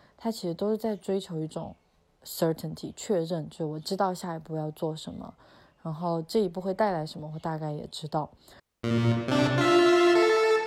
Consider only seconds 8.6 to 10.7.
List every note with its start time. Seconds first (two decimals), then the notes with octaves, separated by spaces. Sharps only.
8.83 A#2
9.28 C3 D4
9.58 F4 E5
10.15 A4